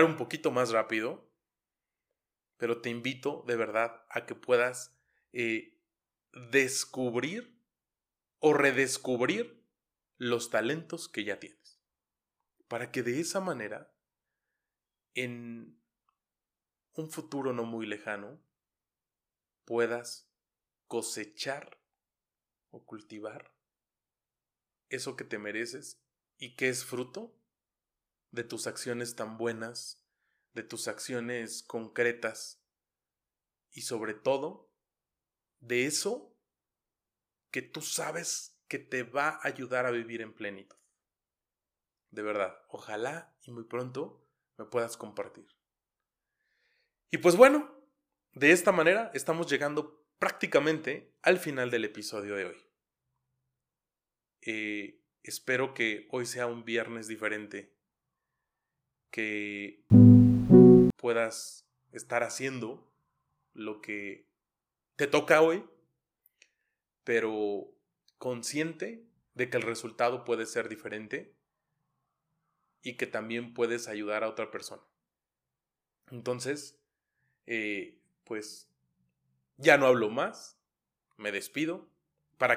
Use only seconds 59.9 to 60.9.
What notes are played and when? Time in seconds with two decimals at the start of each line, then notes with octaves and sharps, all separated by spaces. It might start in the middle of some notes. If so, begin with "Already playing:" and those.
59.91 A2 G3 B3
60.49 C3 F#3 B3 F#4